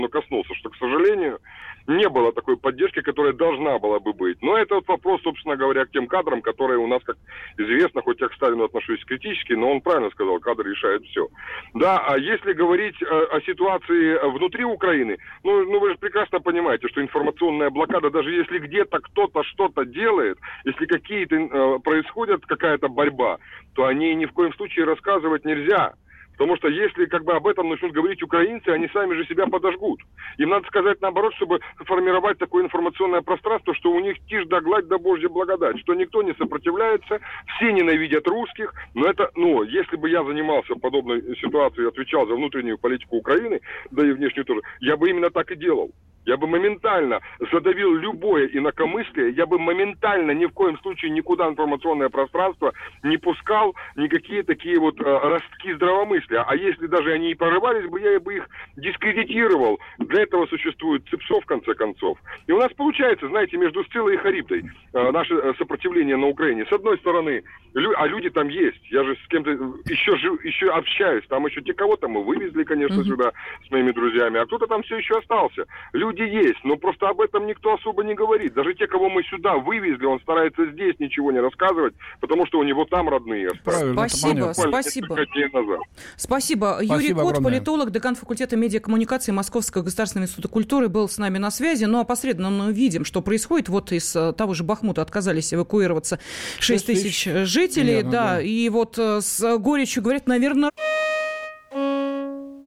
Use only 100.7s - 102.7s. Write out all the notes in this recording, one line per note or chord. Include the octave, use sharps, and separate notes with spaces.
D#5
C#4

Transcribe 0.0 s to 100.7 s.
но коснулся, что, к сожалению, не было такой поддержки, которая должна была бы быть. Но это вот вопрос, собственно говоря, к тем кадрам, которые у нас, как известно, хоть я к Сталину отношусь критически, но он правильно сказал, кадр решает все. Да, а если говорить о, о ситуации внутри Украины, ну, ну вы же прекрасно понимаете, что информационная блокада, даже если где-то кто-то что-то делает, если какие-то э, происходят какая-то борьба, то о ней ни в коем случае рассказывать нельзя. Потому что если как бы об этом начнут говорить украинцы, они сами же себя подожгут. Им надо сказать наоборот, чтобы формировать такое информационное пространство, что у них тишь да гладь да божья благодать, что никто не сопротивляется, все ненавидят русских, но это, ну, если бы я занимался подобной ситуацией, отвечал за внутреннюю политику Украины, да и внешнюю тоже, я бы именно так и делал. Я бы моментально задавил любое инакомыслие, я бы моментально ни в коем случае никуда информационное пространство не пускал никакие такие вот э, ростки здравомыслия. А если даже они и прорывались бы, я бы их дискредитировал. Для этого существует ЦИПСО, в конце концов. И у нас получается, знаете, между Сцилой и Харибдой э, наше э, сопротивление на Украине. С одной стороны, лю- а люди там есть. Я же с кем-то еще, жив, еще общаюсь. Там еще те кого-то мы вывезли, конечно, mm-hmm. сюда с моими друзьями. А кто-то там все еще остался. Люди люди есть, но просто об этом никто особо не говорит. Даже те, кого мы сюда вывезли, он старается здесь ничего не рассказывать, потому что у него там родные остались. Спасибо, спасибо. Спасибо. Юрий Кот, огромное. политолог, декан факультета медиакоммуникации Московского государственного института культуры, был с нами на связи. Ну, а посредственно мы видим, что происходит. Вот из э, того же Бахмута отказались эвакуироваться 6 тысяч жителей. Примерно, да, да, и вот э, с горечью говорят, наверное,